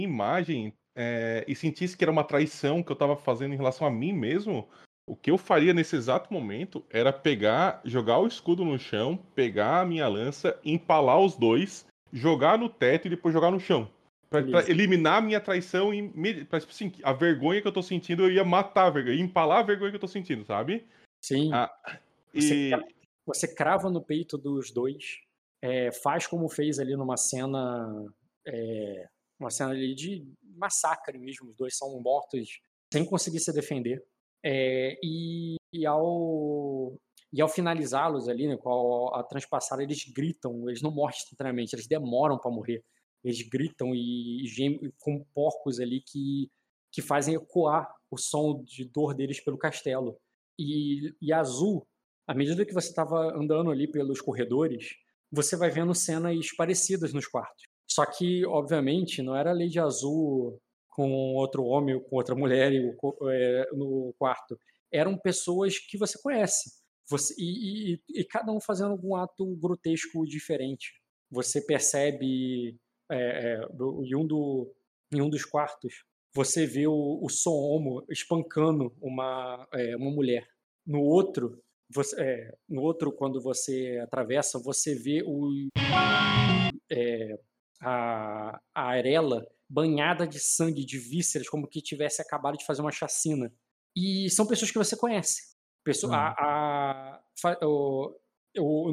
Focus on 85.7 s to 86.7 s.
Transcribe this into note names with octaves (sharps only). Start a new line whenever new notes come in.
D3 C#4
G#3 F4 F#5 C#6 F6
G#3 G5
B2
F#3 F5